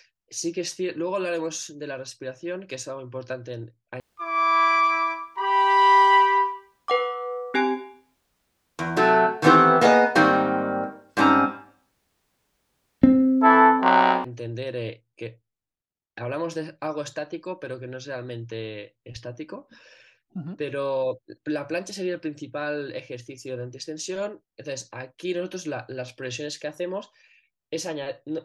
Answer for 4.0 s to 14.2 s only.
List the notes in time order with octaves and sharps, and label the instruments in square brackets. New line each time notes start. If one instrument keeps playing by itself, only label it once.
[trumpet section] E4 D6
G4 B5
[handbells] B4 F#5 D6
C4 G4 G#5 D7
[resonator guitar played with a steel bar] E2
C3 F#3 A3
D#3 E3 A3 B3 C4 G4
A#3 B3 G#4 D5 D#5
G#2 D#3 G3 A#3 C4
G#2 G3 C4 C#4 A#5
[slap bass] C4
[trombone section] E3 E4 A4
B1 C3 F#3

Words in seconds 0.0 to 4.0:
sí que es cierto, luego hablaremos de la respiración, que es algo importante en- a